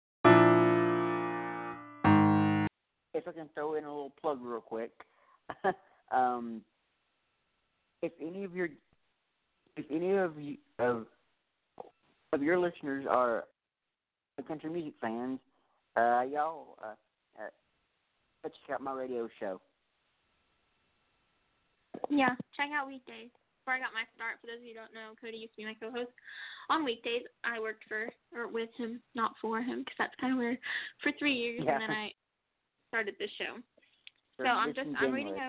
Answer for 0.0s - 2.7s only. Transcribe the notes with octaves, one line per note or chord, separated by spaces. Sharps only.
A#2 F3 D4 E4
G#2 D#3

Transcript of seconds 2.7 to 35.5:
if I can throw in a little plug real quick, um, if any of your if any of you of of your listeners are country music fans, uh, y'all uh, uh, let's check out my radio show. Yeah, check out weekdays. Where I got my start. For those of you who don't know, Cody used to be my co-host on weekdays. I worked for or with him, not for him, because that's kind of weird. For three years, Yeah. and then I started this show. So I'm just I'm reading January.